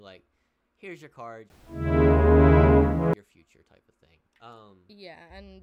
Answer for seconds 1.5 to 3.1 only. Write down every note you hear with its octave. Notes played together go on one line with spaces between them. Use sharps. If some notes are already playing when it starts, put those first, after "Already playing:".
D#2 C#3 G#3 E4
E4
C#3 E3 G#3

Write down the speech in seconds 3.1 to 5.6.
your future type of thing. Um Yeah, and